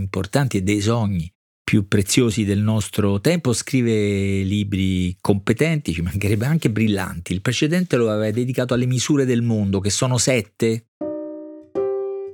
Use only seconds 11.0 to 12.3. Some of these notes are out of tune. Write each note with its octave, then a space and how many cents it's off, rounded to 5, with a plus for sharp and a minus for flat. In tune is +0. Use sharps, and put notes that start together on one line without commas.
D#4 +0 F#4 +15 D5 +25
G4 +0 C5 +10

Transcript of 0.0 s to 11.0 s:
importanti e dei sogni più preziosi del nostro tempo, scrive libri competenti, ci mancherebbe anche brillanti. Il precedente lo aveva dedicato alle misure del mondo, che sono sette,